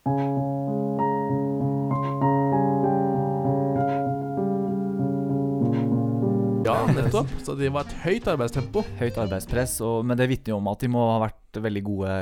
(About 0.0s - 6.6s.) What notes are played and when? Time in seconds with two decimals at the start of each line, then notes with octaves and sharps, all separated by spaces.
0.06 C#3 G#5
0.37 C#3
0.67 G#3
0.98 G#3 A#5
1.30 C#3
1.60 C#3
1.91 C#3 C6
2.21 C#3 A#5
2.52 G3 G#5
2.83 G3 G5
3.14 C#3
3.45 C#3
3.76 C#3 F5
4.06 C#3
4.21 F5
4.37 G3
4.68 G3
4.99 C#3
5.29 C#3
5.61 A#2
5.92 A#2
6.22 G3